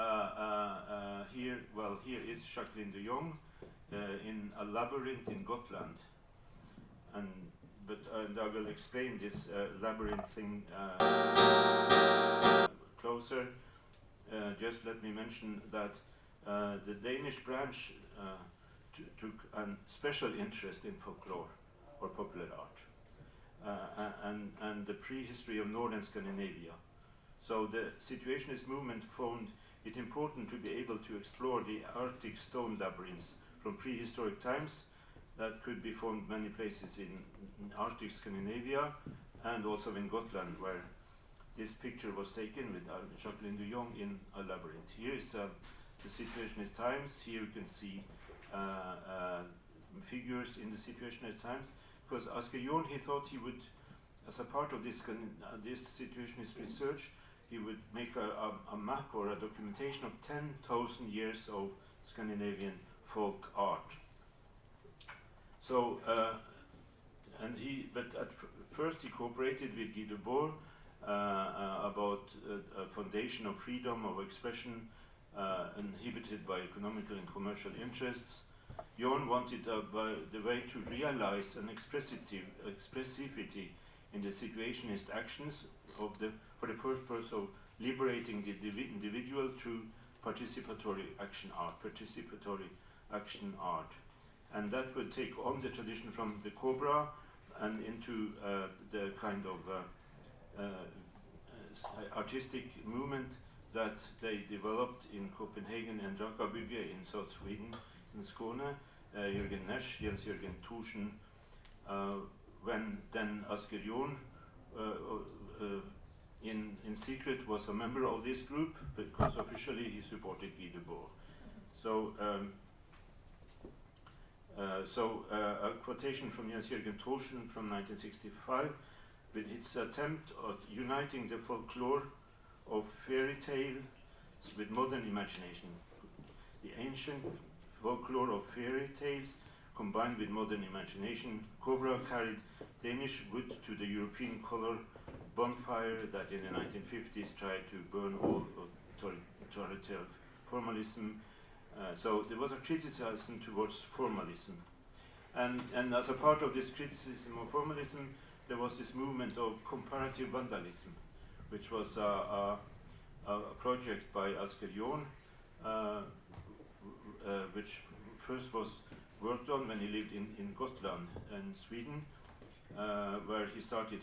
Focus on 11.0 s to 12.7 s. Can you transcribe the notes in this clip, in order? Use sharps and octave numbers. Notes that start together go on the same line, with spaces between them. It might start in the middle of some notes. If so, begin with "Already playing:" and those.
Already playing: A2 F#3 A#3 D#4 G4
A2 F#3 A#3 D#4 G4
A2 F#3 A#3 D#4 G4
A2 F#3 A#3 D#4 G4